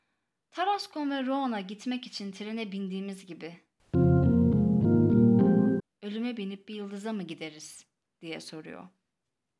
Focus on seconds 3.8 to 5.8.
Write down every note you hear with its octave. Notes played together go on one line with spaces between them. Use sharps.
F2 C#3 F3 C4 F4
F2 C3 F3 A#3
C3 F3 G#3
G#2 D#3 A#3 F4
A#2 G3 A#3
F3 G#3 C4 G4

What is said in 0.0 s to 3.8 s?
Tarascon ve Roan'a gitmek için trene bindiğimiz gibi